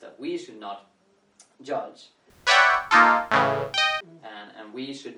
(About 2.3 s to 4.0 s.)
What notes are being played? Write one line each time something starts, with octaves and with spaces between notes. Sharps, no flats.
B4 C#5 D5 E5 F#5 G5
A#3 D#4 F4 A4
A2 C#3 E3
D#5 G5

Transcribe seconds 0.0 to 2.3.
that we should not judge